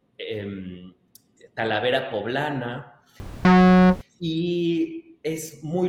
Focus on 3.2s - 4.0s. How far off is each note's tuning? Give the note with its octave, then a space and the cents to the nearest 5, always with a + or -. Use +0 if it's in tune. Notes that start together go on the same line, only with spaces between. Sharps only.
F#3 -15